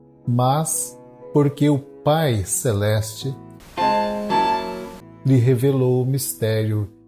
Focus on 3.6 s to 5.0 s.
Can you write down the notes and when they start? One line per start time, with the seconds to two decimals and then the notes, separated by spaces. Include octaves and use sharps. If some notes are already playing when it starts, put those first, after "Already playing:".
3.77 G#3 C4 F4 A5
4.30 F#3 A#3 C#4 E4 A5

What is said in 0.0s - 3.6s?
mas porque o Pai Celeste